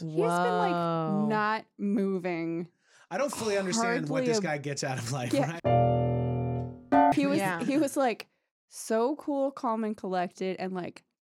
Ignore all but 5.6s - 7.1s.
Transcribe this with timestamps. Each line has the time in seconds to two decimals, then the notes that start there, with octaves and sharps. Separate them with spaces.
5.64 E1 D5 F5
6.92 C#4 D5 F5 F#5 A5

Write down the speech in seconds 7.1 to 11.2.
he was Yeah. he was like so cool, calm, and collected, and like